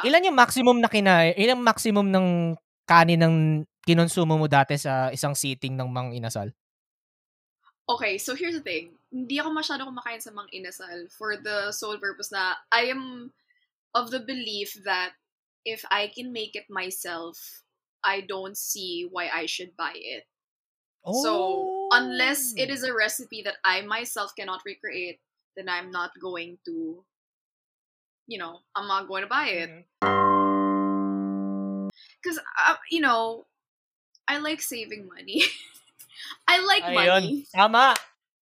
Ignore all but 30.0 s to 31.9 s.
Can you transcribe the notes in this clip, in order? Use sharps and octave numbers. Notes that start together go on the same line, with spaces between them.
G2 C6